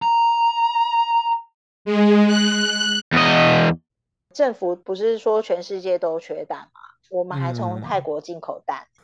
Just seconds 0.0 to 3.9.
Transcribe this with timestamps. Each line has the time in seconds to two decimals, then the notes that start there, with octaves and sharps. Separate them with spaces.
0.02 A#5
1.85 G#3
2.27 F#6
3.13 E2 D#5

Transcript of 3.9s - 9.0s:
政府不是说全世界都缺蛋吗？我们还从泰国进口蛋，